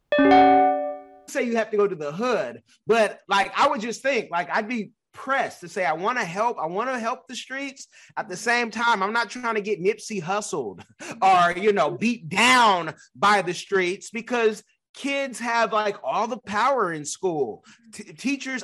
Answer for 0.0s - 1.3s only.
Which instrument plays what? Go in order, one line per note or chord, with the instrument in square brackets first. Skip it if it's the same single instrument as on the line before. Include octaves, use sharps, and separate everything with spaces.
[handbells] D5
C#4
G4
F#5
D5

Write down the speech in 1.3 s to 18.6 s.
say you have to go to the hood but like i would just think like i'd be pressed to say i want to help i want to help the streets. At the same time i'm not trying to get nipsey hustled or you know beat down by the streets because kids have like all the power in school T- teachers